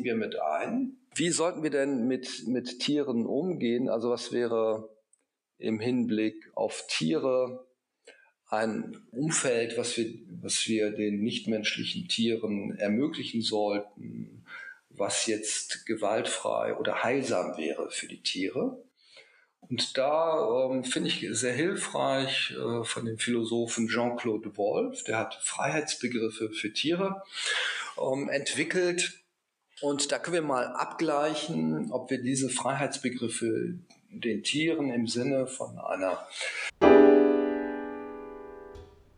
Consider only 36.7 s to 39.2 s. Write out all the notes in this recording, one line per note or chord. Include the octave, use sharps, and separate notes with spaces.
B3 D4 E4 G4 G#4